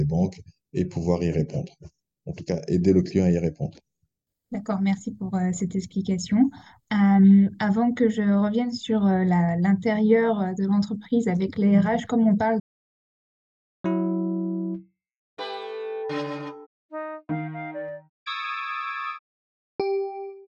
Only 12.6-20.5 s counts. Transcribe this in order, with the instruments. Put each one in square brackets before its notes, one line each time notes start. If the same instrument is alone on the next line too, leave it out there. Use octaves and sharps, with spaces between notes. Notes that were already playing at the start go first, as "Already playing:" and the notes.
[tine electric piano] F#3 E4
[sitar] A3 G4 B4
C#3
[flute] D#4
[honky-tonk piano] D#3 [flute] F5
[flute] F5
D5
[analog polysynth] C#6 D#6 E6 G#6 A6 D7
[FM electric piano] G4